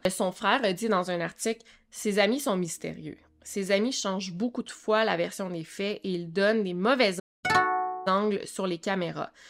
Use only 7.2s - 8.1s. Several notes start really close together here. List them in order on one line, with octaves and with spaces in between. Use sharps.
F#5 A4 F#4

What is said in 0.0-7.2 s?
Son frère a dit dans un article ses amis sont mystérieux. Ses amis changent beaucoup de fois la version des faits et ils donnent des mauvais